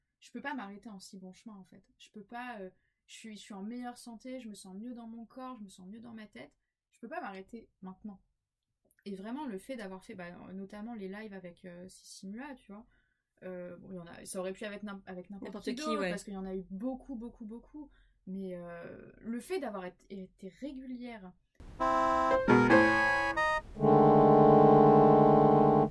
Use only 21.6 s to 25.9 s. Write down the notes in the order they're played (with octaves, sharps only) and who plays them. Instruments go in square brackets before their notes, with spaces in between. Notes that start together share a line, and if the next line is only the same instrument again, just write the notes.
[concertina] C4 E4
[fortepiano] C5
[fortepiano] B2 G#3 [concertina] A#4
[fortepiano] A2 C5 [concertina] C#5 G#5 B5
[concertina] D#5 A#5
[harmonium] D3 D#3 G#3 A3